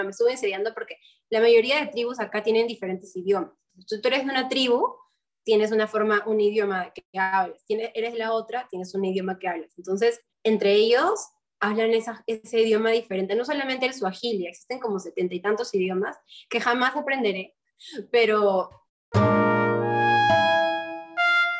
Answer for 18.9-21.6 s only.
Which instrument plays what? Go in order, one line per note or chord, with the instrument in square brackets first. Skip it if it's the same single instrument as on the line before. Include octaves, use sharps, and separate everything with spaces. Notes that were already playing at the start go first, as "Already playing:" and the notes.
[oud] A#2 G#3 D4 [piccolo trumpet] A#4
[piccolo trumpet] G#5
[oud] E4
[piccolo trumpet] F5